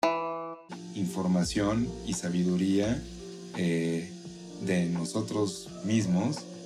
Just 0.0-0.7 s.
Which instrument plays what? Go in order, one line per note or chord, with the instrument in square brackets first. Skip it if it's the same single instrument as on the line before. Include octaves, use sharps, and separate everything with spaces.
[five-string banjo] E3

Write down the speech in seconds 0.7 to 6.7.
información y sabiduría eh, de nosotros mismos,